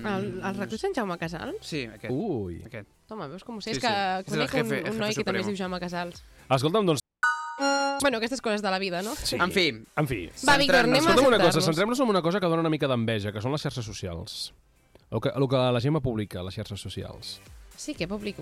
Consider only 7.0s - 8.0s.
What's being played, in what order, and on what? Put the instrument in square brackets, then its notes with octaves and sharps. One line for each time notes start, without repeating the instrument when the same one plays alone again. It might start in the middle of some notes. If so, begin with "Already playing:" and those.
[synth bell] A#5 D#6 F#6
[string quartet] C#4 F6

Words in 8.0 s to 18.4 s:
Bueno, aquestes coses de la vida, no? Sí. En fi. En fi. Va, Víctor, anem a una cosa, centrem-nos en una cosa que dona una mica d'enveja, que són les xarxes socials. El que, el que la gent publica a les xarxes socials. Sí, què publico?